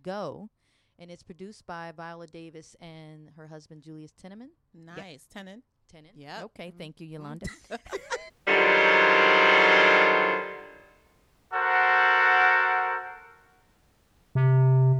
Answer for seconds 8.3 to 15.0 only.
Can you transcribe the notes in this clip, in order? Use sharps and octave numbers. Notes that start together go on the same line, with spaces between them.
D3 D#3 F#3 G3 F4 C5
F#4 A4 A#4 C5 F#5
C3